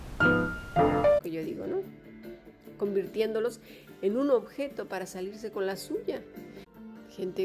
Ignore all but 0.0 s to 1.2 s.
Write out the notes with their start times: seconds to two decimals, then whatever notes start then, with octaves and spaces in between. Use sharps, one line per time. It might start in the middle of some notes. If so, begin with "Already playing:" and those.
0.20 G#2 F3 B3 F6
0.76 F1 F2 D3 F3 F5
1.04 D5